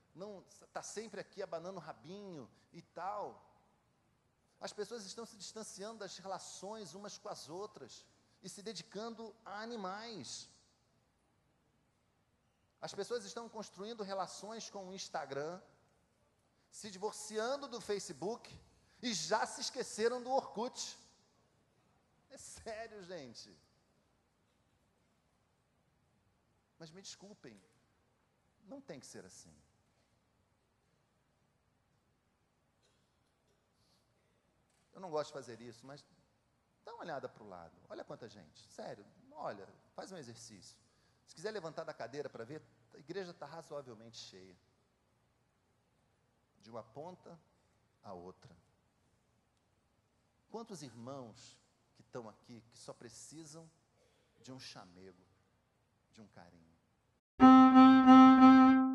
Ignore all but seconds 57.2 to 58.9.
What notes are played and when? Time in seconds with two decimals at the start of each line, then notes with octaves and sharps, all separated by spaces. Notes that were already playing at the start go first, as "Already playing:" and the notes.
57.40 C4
57.73 C4
58.06 C4
58.39 C4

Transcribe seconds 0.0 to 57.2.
não está sempre aqui abanando o rabinho e tal. As pessoas estão se distanciando das relações umas com as outras e se dedicando a animais. As pessoas estão construindo relações com o Instagram, se divorciando do Facebook e já se esqueceram do Orkut. É sério, gente. Mas me desculpem, não tem que ser assim. Eu não gosto de fazer isso, mas dá uma olhada para o lado. Olha quanta gente. Sério, olha, faz um exercício. Se quiser levantar da cadeira para ver, a igreja está razoavelmente cheia. De uma ponta a outra. Quantos irmãos que estão aqui que só precisam de um chamego, de um carinho,